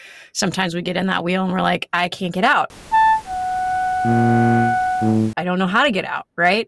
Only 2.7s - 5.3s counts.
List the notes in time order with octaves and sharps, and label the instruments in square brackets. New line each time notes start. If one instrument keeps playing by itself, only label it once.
[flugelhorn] A5
F#5
[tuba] A#2
A2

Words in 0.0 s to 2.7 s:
Sometimes we get in that wheel and we're like I can't get out.